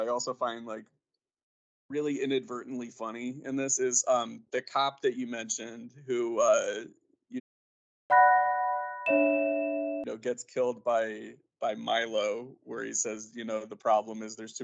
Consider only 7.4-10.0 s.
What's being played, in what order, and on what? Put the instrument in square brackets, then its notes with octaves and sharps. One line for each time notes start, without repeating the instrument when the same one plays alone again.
[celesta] D5 F#5 B5 F#6 A#6
D4 C#5 E5 E7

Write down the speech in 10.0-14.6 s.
know gets killed by by Milo where he says you know the problem is there's too